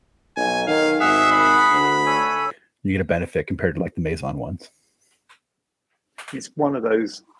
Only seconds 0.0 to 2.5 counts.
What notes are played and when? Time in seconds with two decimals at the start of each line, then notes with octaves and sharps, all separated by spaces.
0.37 B1 G#5
0.68 D#3 F5
1.00 G#1 G#4 E5 F#5
1.32 B5
1.71 D2
2.06 A4 C#5 G#5